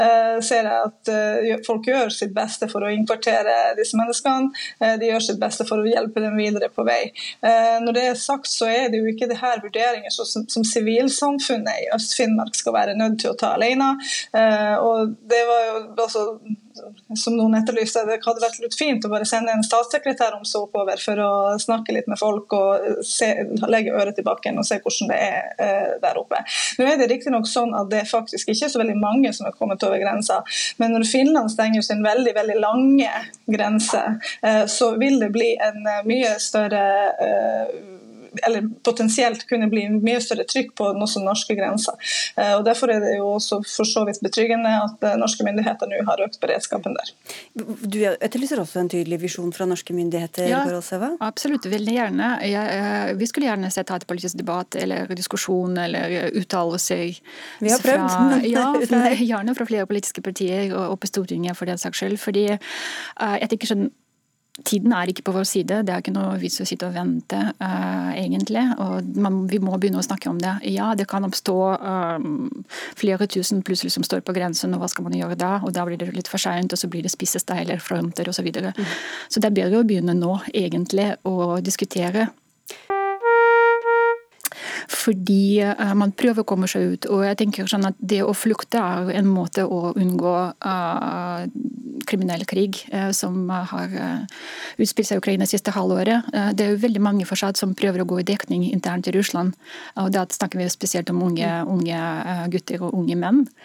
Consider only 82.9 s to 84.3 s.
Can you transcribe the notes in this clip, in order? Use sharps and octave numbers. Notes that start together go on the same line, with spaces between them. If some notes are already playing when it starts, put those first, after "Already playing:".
Already playing: G4
A#4
A#4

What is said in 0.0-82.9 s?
ser jeg at folk gjør sitt beste for å innkvartere disse menneskene. de gjør sitt beste for å hjelpe dem videre på vei. når det er sagt, så er det jo ikke det her vurderinger som sivilsamfunnet i Øst-Finnmark skal være nødt til å ta alene. Eh, og det var jo også, som noen etterlyste, det hadde vært litt fint å bare sende en statssekretær om så oppover for å snakke litt med folk og se, legge øret tilbake bakken og se hvordan det er eh, der oppe. Nå er det riktignok sånn at det er faktisk ikke så veldig mange som er kommet over grensa, men når Finland stenger sin veldig veldig lange grense, eh, så vil det bli en mye større eller potensielt kunne bli mye større trykk på også norske grenser. Eh, og Derfor er det jo også for så vidt betryggende at eh, norske myndigheter nå har økt beredskapen der. Du etterlyser også en tydelig visjon fra norske myndigheter? Ja, absolutt. Veldig gjerne. Jeg, eh, vi skulle gjerne sett et politisk debatt eller diskusjon eller uttalelser. Vi har prøvd. Fra, ja, fra, gjerne fra flere politiske partier og, og på Stortinget for den saks skyld. fordi uh, jeg tenker sånn Tiden er ikke på vår side, det er ikke noe vits å sitte og vente, uh, egentlig. Og man, vi må begynne å snakke om det. Ja, det kan oppstå um, flere tusen plutselig som står på grensen, og hva skal man gjøre da? Og da blir det litt for seint, og så blir det spisesteiler, fronter osv. Så, videre. mm. så det er bedre å begynne nå, egentlig, å diskutere